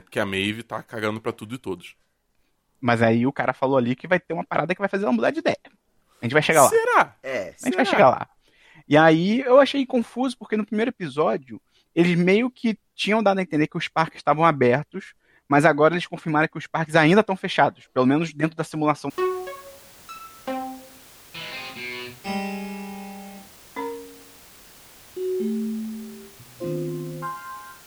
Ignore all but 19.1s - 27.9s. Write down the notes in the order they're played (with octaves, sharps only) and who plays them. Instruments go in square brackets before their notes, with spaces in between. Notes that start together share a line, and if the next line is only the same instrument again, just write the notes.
[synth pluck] F#4
C#5
E6
C4
[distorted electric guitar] E3 G#3
C4 G#4
B2
[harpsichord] G3 G#3
[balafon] C#4 A#4 A#5
[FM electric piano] F#4
A3 G4
B2
D#3 B3 C4 D4 F4 C5
G#5 C6 F6 G6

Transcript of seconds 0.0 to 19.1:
Porque a Maeve tá cagando pra tudo e todos. Mas aí o cara falou ali que vai ter uma parada que vai fazer ela mudar de ideia. A gente vai chegar lá. Será? É. A gente vai chegar lá. E aí eu achei confuso, porque no primeiro episódio, eles meio que tinham dado a entender que os parques estavam abertos, mas agora eles confirmaram que os parques ainda estão fechados, pelo menos dentro da simulação